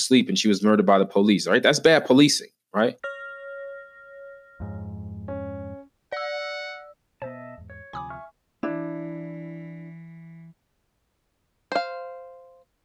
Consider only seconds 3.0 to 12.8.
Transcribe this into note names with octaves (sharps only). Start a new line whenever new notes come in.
C#5 F6 A#6
F2 G#2
C#4
D5 F#5 E6
B2 B3 C5 D#5 E5 A5
E2 G#2
C#5
D2 C3 F3 G#5 B5 D6 D#6
E5 C#6 F6
E3 D4 E4
C5 F5